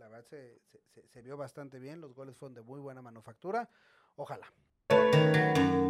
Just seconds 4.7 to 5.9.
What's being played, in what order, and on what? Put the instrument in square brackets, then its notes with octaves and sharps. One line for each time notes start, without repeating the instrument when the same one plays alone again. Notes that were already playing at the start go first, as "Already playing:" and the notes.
[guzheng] A3 [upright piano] B4 C#5
[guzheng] D#3
F#3
F#2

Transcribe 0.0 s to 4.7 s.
la verdad se, vio bastante bien, los goles fueron de muy buena manufactura, ojalá.